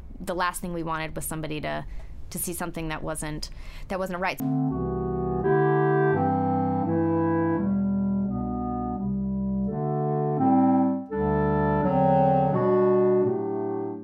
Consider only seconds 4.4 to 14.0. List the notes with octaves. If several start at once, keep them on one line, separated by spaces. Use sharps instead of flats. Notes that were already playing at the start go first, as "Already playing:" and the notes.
Already playing: D3 A3 C4
C2 C3 E3 B3 F#4
D3 A3 E4 G4
G2 E3 G3 C4
G2 E3 A3 E4
E2 B2 G3
C2 B2 G3 B3 D4
C2 C3 G3
D3 A3 D4 F#4 A4
A2 G3 C4
D2 D3 G3 D4 A4
E2 D3 F#3 C4
B2 G3 D4 F#4
A2 F#3 A3 D4 G4